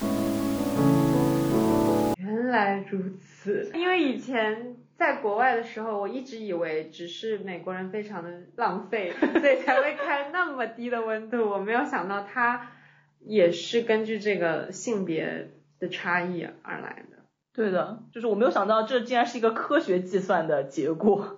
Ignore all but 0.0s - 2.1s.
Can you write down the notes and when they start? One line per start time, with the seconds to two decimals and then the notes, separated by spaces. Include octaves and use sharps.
0.01 A2 G#3 B3 C#4 E4
0.19 C#4
0.39 C#4
0.57 B3 D4
0.75 C#3 E3 A3 C#4
1.13 B3
1.50 A2 F#3 A3
1.69 B3 D4
1.87 G#4 B4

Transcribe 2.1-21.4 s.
原来如此，因为以前。在国外的时候，我一直以为只是美国人非常的浪费， 所以才会开那么低的温度。我没有想到它也是根据这个性别的差异而来的。对的，就是我没有想到这竟然是一个科学计算的结果。